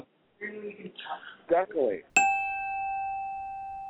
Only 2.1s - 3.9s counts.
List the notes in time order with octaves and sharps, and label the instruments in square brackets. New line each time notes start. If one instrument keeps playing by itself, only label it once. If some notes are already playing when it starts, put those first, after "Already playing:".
[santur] G5 [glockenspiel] E7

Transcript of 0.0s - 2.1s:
Um, Definitely.